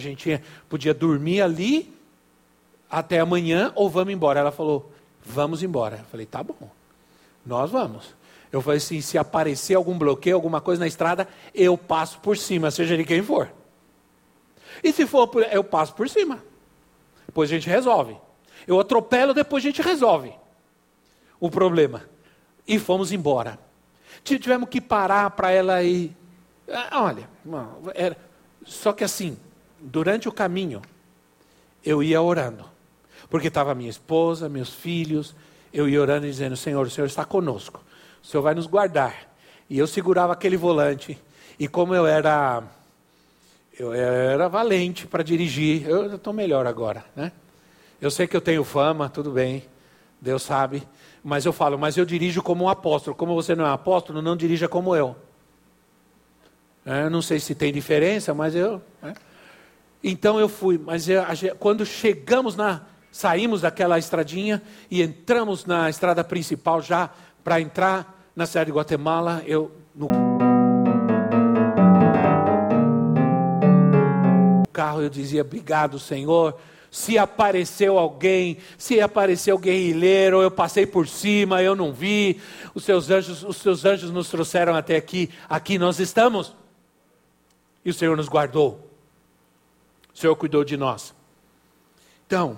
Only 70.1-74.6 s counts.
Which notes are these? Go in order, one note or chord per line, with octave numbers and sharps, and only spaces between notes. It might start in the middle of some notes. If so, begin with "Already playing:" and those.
Already playing: B2 G3
B2
A#2
A2
A#2
A2
G2 F#3
A#2
A2 E3
F#2
G2 D#3
G#2
A#2 D3
D#3
C3
F3
D3 F#3
C#3
C3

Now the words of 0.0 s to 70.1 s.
gente podia dormir ali até amanhã ou vamos embora? Ela falou, vamos embora. Eu falei, tá bom, nós vamos. Eu falei assim, se aparecer algum bloqueio, alguma coisa na estrada, eu passo por cima, seja de quem for. E se for, eu passo por cima. Depois a gente resolve. Eu atropelo, depois a gente resolve o problema. E fomos embora. Tivemos que parar para ela ir. Ah, olha, era... só que assim, durante o caminho, eu ia orando. Porque estava minha esposa, meus filhos, eu ia orando e dizendo: Senhor, o Senhor está conosco, o Senhor vai nos guardar. E eu segurava aquele volante, e como eu era eu era valente para dirigir. Eu estou melhor agora, né? Eu sei que eu tenho fama, tudo bem, Deus sabe. Mas eu falo, mas eu dirijo como um apóstolo. Como você não é apóstolo, não dirija como eu. É, eu não sei se tem diferença, mas eu. Né? Então eu fui. Mas eu, quando chegamos na. Saímos daquela estradinha e entramos na estrada principal já para entrar na cidade de Guatemala. Eu, no